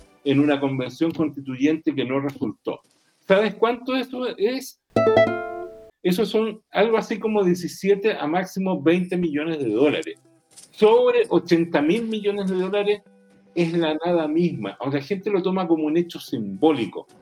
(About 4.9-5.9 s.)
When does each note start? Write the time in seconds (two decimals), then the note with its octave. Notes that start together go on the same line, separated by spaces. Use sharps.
4.96 E5
5.06 A4
5.17 E5
5.27 F4